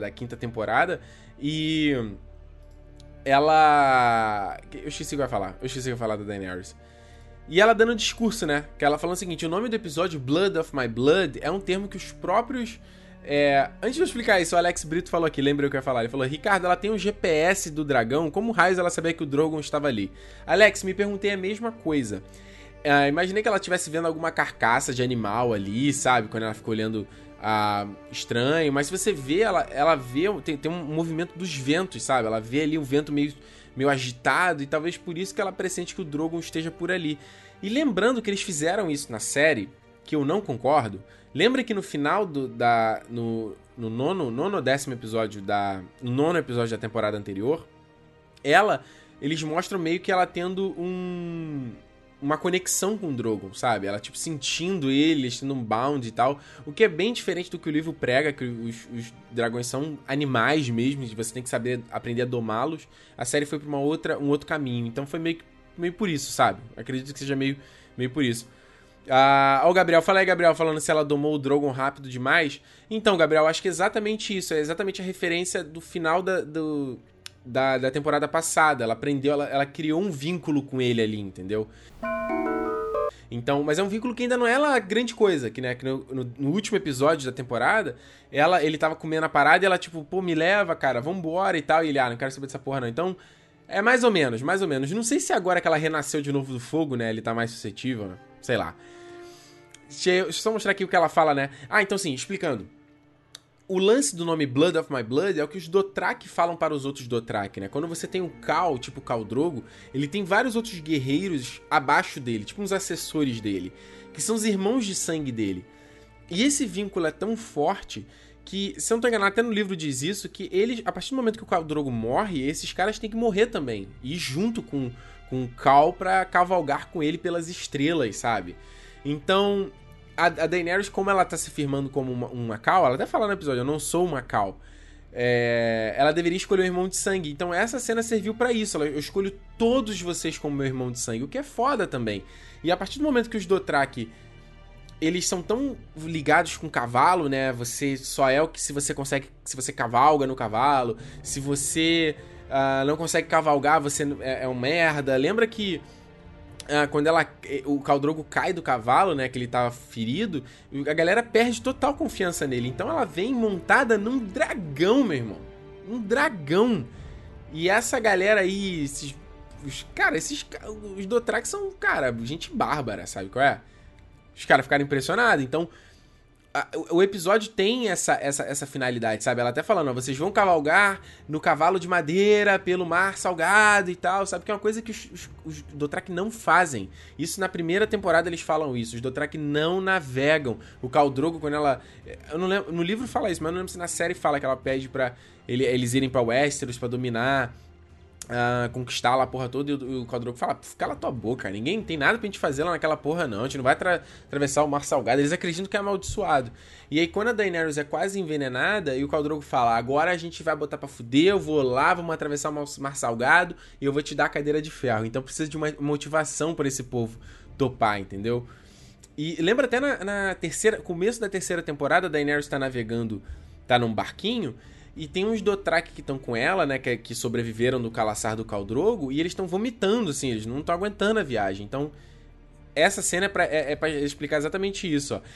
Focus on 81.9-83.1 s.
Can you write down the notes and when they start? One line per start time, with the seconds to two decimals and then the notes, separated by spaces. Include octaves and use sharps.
82.02 A#3 E5 C6 F#6 D7
82.29 A#3 D#4 E4 F#4 F#5 C#7
82.46 A4 D#5 B5 E6 F#6
82.65 A4 D#6
82.94 B4 C#5 D5 C6 D6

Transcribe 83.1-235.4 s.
Então, mas é um vínculo que ainda não é lá grande coisa, que, né, que no, no, no, último episódio da temporada, ela, ele tava comendo a parada e ela, tipo, pô, me leva, cara, vambora e tal. E ele, ah, não quero saber dessa porra, não. Então, é mais ou menos, mais ou menos. Não sei se agora que ela renasceu de novo do fogo, né, ele tá mais suscetível, né? sei lá. Deixa eu só mostrar aqui o que ela fala, né? Ah, então sim, explicando o lance do nome Blood of My Blood é o que os Dothraki falam para os outros Dothraki, né? Quando você tem o Khal, tipo Khal Drogo, ele tem vários outros guerreiros abaixo dele, tipo uns assessores dele, que são os irmãos de sangue dele. E esse vínculo é tão forte que, se eu não tô enganado, até no livro diz isso, que eles, a partir do momento que o Khal Drogo morre, esses caras têm que morrer também. E ir junto com, com o Khal pra cavalgar com ele pelas estrelas, sabe? Então, a, a Daenerys, como ela tá se firmando como uma, uma Cal, ela até fala no episódio, eu não sou uma Cal. É, ela deveria escolher o irmão de sangue. Então essa cena serviu para isso. eu escolho todos vocês como meu irmão de sangue, o que é foda também. E a partir do momento que os Dothraki eles são tão ligados com o cavalo, né? Você só é o que se você consegue, se você cavalga no cavalo. Se você uh, não consegue cavalgar, você é, é um merda. Lembra que ah, quando ela o Caldrogo cai do cavalo, né, que ele tava ferido, a galera perde total confiança nele. Então ela vem montada num dragão, meu irmão. Um dragão. E essa galera aí, esses os, cara, esses os Dothraki são, cara, gente bárbara, sabe qual é? Os caras ficaram impressionados. Então, o episódio tem essa, essa, essa finalidade, sabe? Ela até falando, ó, vocês vão cavalgar no cavalo de madeira pelo mar salgado e tal, sabe? Que é uma coisa que os, os, os Dothraki não fazem. Isso na primeira temporada eles falam isso. Os Dothraki não navegam. O Caldrogo, quando ela... Eu não lembro, no livro fala isso, mas eu não lembro se na série fala que ela pede para ele, eles irem pra Westeros para dominar Uh, conquistar lá a porra toda e o, o Caldrogo fala, cala tua boca, ninguém tem nada pra gente fazer lá naquela porra não, a gente não vai tra atravessar o mar salgado, eles acreditam que é amaldiçoado. E aí quando a Daenerys é quase envenenada e o Caldrogo fala, agora a gente vai botar pra fuder, eu vou lá, vamos atravessar o mar salgado e eu vou te dar a cadeira de ferro. Então precisa de uma motivação para esse povo topar, entendeu? E lembra até na, na terceira, começo da terceira temporada, a Daenerys tá navegando, tá num barquinho e tem uns Dothraki que estão com ela, né? Que, que sobreviveram do calaçar do Caldrogo. E eles estão vomitando, assim. Eles não estão aguentando a viagem. Então, essa cena é pra, é, é pra, explicar exatamente isso, ó.